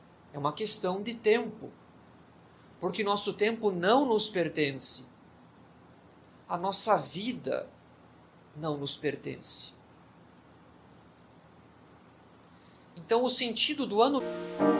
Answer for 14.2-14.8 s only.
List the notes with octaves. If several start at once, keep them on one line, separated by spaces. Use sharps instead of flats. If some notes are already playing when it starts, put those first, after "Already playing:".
Already playing: F3 A#3 D#4
D3 G3 A#3 D#4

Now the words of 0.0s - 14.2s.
É uma questão de tempo. Porque nosso tempo não nos pertence. A nossa vida não nos pertence. Então, o sentido do ano